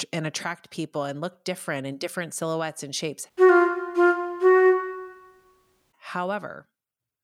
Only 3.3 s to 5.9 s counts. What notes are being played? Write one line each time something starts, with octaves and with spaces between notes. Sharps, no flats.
F#4
F4
F4
F#4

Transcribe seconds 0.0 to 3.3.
and attract people and look different in different silhouettes and shapes.